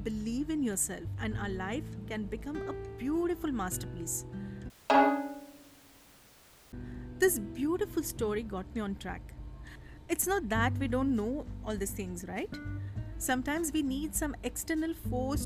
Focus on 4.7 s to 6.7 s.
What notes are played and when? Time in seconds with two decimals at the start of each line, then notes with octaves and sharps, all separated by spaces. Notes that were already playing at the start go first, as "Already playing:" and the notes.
4.90 C#4 D4 G#4